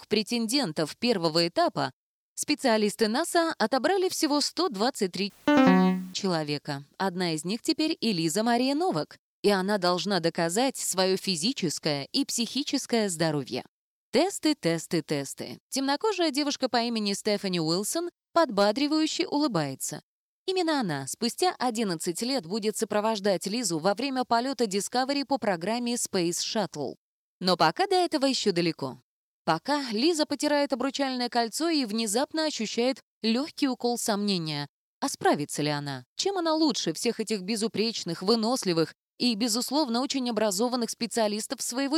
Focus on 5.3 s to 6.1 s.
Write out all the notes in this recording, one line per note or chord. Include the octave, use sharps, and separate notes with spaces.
D4
C4
F#3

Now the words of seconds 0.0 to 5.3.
претендентов первого этапа специалисты НАСА отобрали всего 123